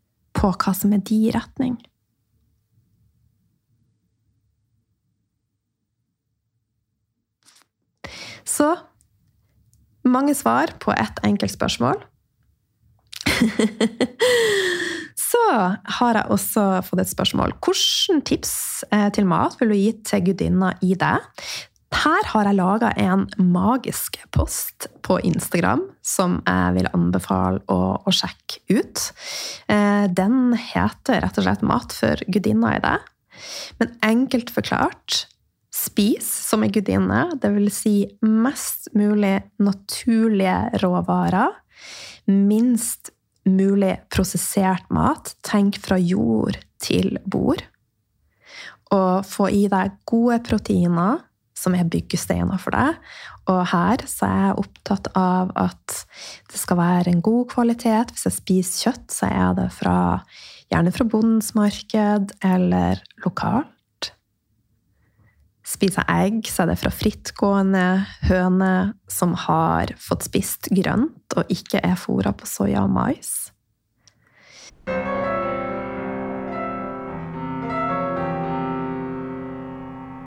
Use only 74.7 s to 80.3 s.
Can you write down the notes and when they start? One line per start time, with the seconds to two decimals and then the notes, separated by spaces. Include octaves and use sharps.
74.87 C2 C5
75.05 C#5
75.14 A#2
75.24 E5
75.42 C4
75.69 G3
75.97 C2
76.24 A#2
76.48 F5
76.52 C4 E5
76.79 G3
77.07 E2
77.34 C3
77.62 A#3 F5
77.70 E5
77.76 F5
77.89 F3 C#5
78.16 E2 G4
78.43 C3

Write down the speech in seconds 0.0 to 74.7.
på hva som er din retning. Så mange svar på ett enkelt spørsmål. Så har jeg også fått et spørsmål. Hvilke tips eh, til mat vil du gi til gudinna i deg? Her har jeg laga en magisk post på Instagram som jeg vil anbefale å, å sjekke ut. Eh, den heter rett og slett 'Mat for gudinna i deg'. Men enkelt forklart Spis som en gudinne, dvs. Si mest mulig naturlige råvarer. Minst mulig prosessert mat. Tenk fra jord til bord. Og få i deg gode proteiner, som er byggesteiner for deg. Og her så er jeg opptatt av at det skal være en god kvalitet. Hvis jeg spiser kjøtt, så er det fra, gjerne fra bondens marked eller lokalt. Spiser jeg egg, så er det fra frittgående høner som har fått spist grønt og ikke er fôra på soya og mais.